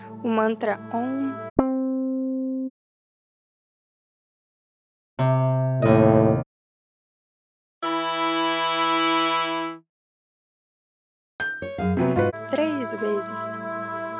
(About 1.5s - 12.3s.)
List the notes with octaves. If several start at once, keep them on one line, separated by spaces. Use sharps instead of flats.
C4
C3
D#2 A2 D#5
E3 E4
G6
C#5
F#2 G#4 F5
C3 F#3 B3 E5 G#5
G#2 F4 F#4 B4